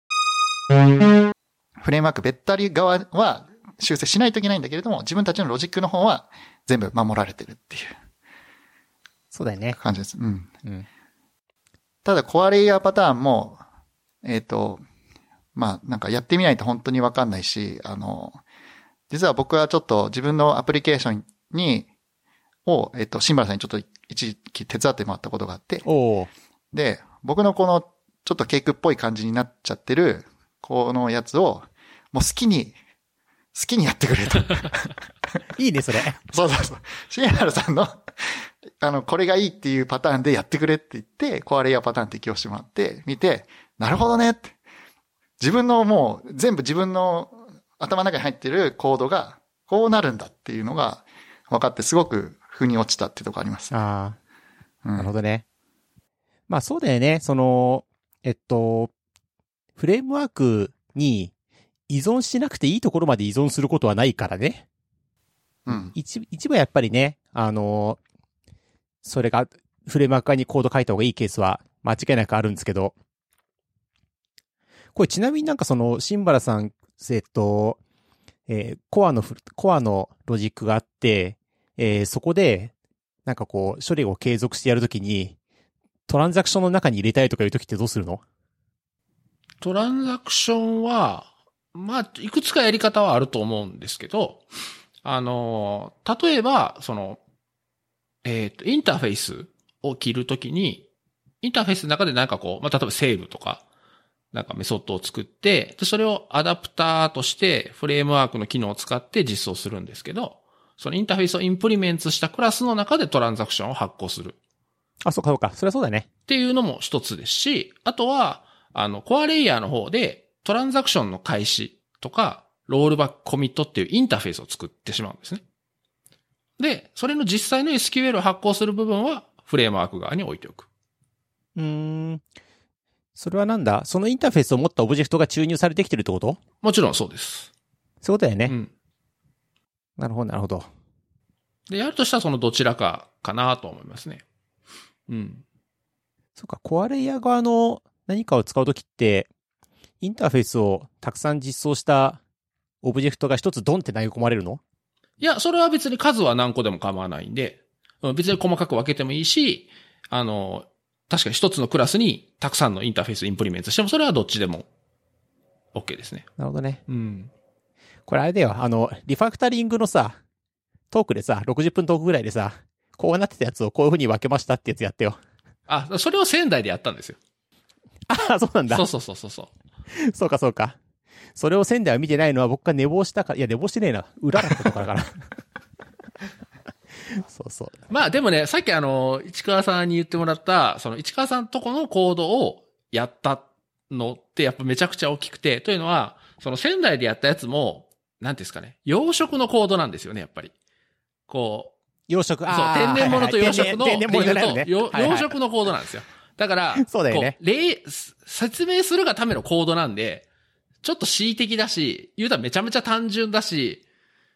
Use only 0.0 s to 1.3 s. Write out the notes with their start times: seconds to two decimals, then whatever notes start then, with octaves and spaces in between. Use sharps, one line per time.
0.10 D#6
0.69 C#3
1.00 G#3